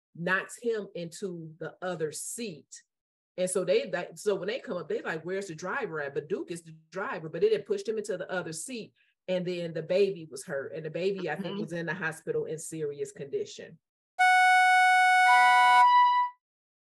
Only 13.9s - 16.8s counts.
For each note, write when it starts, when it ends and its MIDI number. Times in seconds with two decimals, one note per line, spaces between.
14.19 15.81 78
15.27 16.25 83